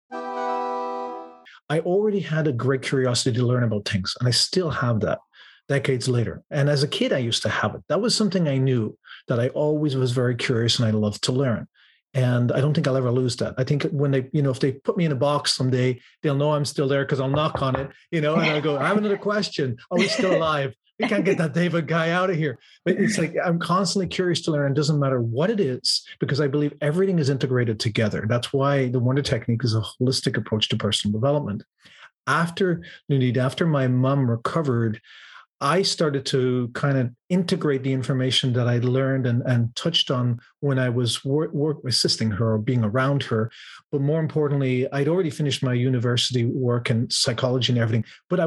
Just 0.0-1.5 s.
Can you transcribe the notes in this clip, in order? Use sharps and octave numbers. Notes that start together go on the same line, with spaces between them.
B3 E4 G4 G5
G5
F#5
E5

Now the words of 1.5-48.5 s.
I already had a great curiosity to learn about things, and I still have that decades later. And as a kid, I used to have it. That was something I knew that I always was very curious and I loved to learn. And I don't think I'll ever lose that. I think when they, you know, if they put me in a box someday, they'll know I'm still there because I'll knock on it, you know, and I'll go, I have another question. Oh, he's still alive. we can't get that David guy out of here. But it's like I'm constantly curious to learn. It doesn't matter what it is, because I believe everything is integrated together. That's why the Wonder Technique is a holistic approach to personal development. After Lunid, after my mom recovered, I started to kind of integrate the information that I learned and, and touched on when I was work, work, assisting her or being around her. But more importantly, I'd already finished my university work and psychology and everything, but I,